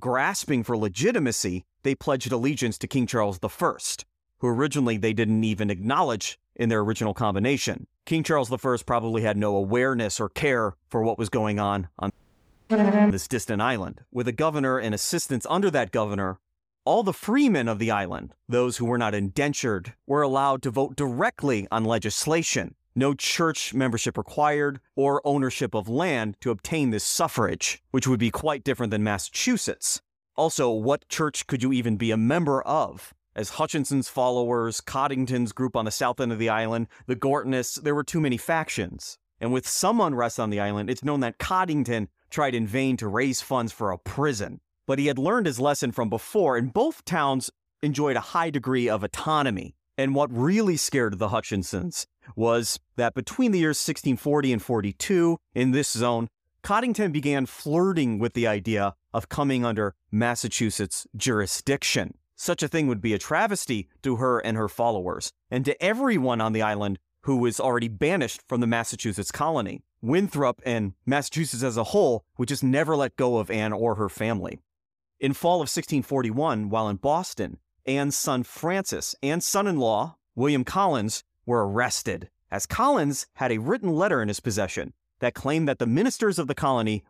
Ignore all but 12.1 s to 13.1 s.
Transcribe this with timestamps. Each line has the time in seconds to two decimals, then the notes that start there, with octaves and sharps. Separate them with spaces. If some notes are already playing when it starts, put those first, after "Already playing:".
12.70 A3
12.77 G#3
12.84 G3
12.92 G#3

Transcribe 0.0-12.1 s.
grasping for legitimacy, they pledged allegiance to King Charles I, who originally they didn't even acknowledge in their original combination. King Charles I probably had no awareness or care for what was going on on